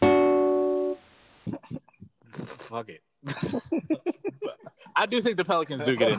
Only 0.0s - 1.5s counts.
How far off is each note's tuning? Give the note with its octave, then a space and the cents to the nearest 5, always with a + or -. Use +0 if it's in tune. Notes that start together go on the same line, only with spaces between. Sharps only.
D4 -25 F#4 +0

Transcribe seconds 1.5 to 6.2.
fuck it. I do think the Pelicans do get it.